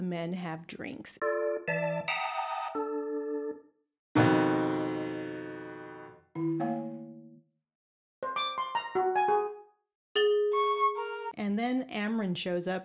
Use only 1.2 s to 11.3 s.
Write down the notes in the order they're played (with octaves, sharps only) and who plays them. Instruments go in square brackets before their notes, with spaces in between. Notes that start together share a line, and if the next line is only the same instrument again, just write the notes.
[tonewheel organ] F4 A4 D5
E3 D5 E5 A5
E5 F#5 G5 A5 A#5 D#6
D4 A4
[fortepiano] F2 B2 D#3
[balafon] D#3 E4
A3 A#3 C#5 F5 G#5
[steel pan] C5
D6
C6
A#5
F#4
G#5
G#4
[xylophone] G#4 A6 G7
[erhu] C#6
A#4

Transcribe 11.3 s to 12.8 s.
And then Amren shows up,